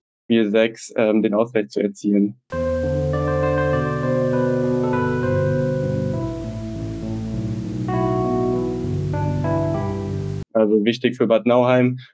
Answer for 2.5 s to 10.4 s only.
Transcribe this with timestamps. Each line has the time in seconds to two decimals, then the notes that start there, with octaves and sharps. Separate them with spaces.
2.52 E2 C5
2.83 D3
3.13 D3 D5
3.28 C5
3.42 D3 C5
3.58 C5
3.73 B2 D5
4.03 B2 C5
4.33 B2 B4
4.63 B2
4.83 A4
4.92 G1 B4
5.23 G1 C5
5.54 G2
5.83 G2
6.13 A1 E4
6.44 A2
6.74 A1
7.03 A2
7.33 B1
7.63 B1
7.88 F#4
7.94 B1 E4
8.24 B2
8.53 E3
8.83 G1
9.13 G1 D4
9.44 E3 E4
9.74 G2 G4
10.04 G1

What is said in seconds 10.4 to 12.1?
Also wichtig für Bad Nauheim